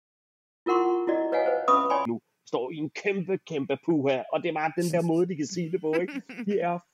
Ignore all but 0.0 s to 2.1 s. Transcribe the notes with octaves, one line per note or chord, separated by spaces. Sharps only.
E4 F4 A#4 F#5 C6 C#6
E4 F#4 D5 D#5
B4 C#5 D#5 F5 F#5 G#5
B4 C5
C#4 B4 E5 B5 C#6 D#6
C#5 D5 G5 G#5 B5 C6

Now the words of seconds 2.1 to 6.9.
nu. Vi står i en kæmpe, kæmpe puha, og det er bare den der måde, de kan sige det på, ikke? De er